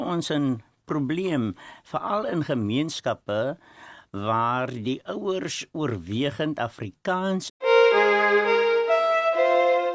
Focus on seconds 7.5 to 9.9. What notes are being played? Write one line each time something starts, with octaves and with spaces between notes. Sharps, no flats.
A#4 C5
G#3 G#4
A#4
E5
F4 C5